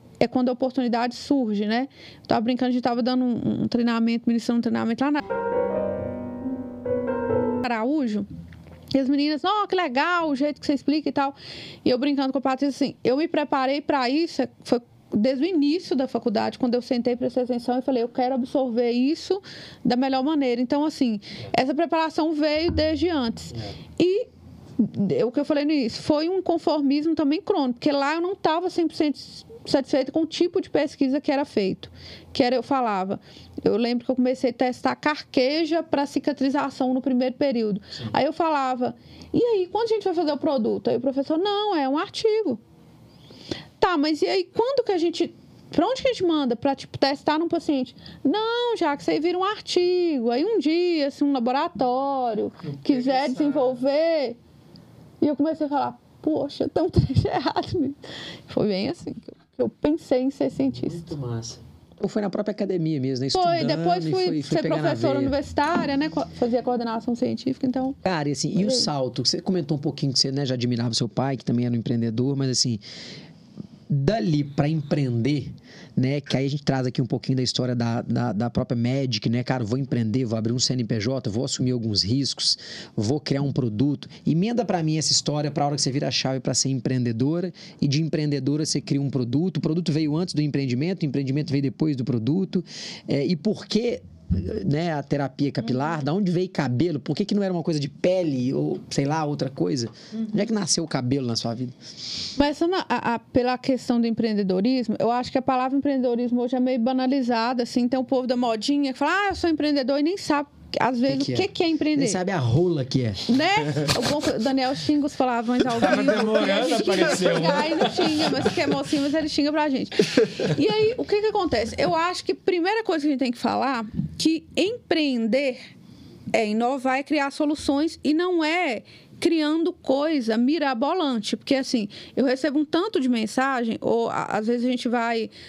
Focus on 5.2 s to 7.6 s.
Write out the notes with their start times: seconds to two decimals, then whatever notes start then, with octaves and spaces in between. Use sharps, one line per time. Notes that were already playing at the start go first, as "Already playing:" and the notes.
Already playing: G3
5.30 A#4 C5
5.52 G3 B4 C#5
5.70 D#5
5.74 C5 D5
5.97 B2
6.41 C4
6.85 B2 B4 C#5
7.07 A#4 C5
7.29 B2 A4 B4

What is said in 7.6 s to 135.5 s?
Araújo. E as meninas, oh, que legal o jeito que você explica e tal. E eu brincando com a Patrícia, assim, eu me preparei para isso, foi desde o início da faculdade, quando eu sentei, prestei atenção e falei, eu quero absorver isso da melhor maneira. Então, assim, essa preparação veio desde antes. E é o que eu falei no início, foi um conformismo também crônico, porque lá eu não estava 100% satisfeita com o tipo de pesquisa que era feito. Que era, eu falava, eu lembro que eu comecei a testar carqueja para cicatrização no primeiro período. Aí eu falava, e aí, quando a gente vai fazer o produto? Aí o professor, não, é um artigo. Tá, mas e aí, quando que a gente. Pra onde que a gente manda? Pra, tipo, testar num paciente? Não, já que aí vira um artigo. Aí um dia, se um laboratório quiser desenvolver. E eu comecei a falar, poxa, tão trecho errado. Foi bem assim que eu, pensei em ser cientista. Muito massa. Ou foi na própria academia mesmo, né? Foi, Estudando depois e fui foi, foi ser professora universitária, né? Fazia coordenação científica, então. Cara, e assim, e o salto? Você comentou um pouquinho que você né, já admirava seu pai, que também era um empreendedor, mas assim, dali para empreender, né? Que aí a gente traz aqui um pouquinho da história da, da, da própria Magic, né? Cara, vou empreender, vou abrir um CNPJ, vou assumir alguns riscos, vou criar um produto. Emenda para mim essa história para a hora que você vira a chave para ser empreendedora e de empreendedora você cria um produto. O produto veio antes do empreendimento, o empreendimento veio depois do produto. É, e por que né, a terapia capilar, da onde veio cabelo? Por que, que não era uma coisa de pele ou, sei lá, outra coisa? Onde é que nasceu o cabelo na sua vida? Mas a- a- pela questão do empreendedorismo, eu acho que a palavra empreendedorismo hoje é meio banalizada, assim. Tem o povo da modinha que fala, ah, eu sou empreendedor e nem sabe, às vezes, o que, que é empreender. Nem sabe a rola que é. Né? O bom foi- o Daniel xinga os palavrões ao vivo. demorando e a gente a aparecer um. xinga, não xinga, mas que é mocinho, mas ele xinga pra gente. E aí, o que que acontece? Eu acho que a primeira coisa que a gente tem que falar que empreender é inovar, é criar soluções e não é criando coisa mirabolante, porque assim, eu recebo um tanto de mensagem, ou às vezes a gente vai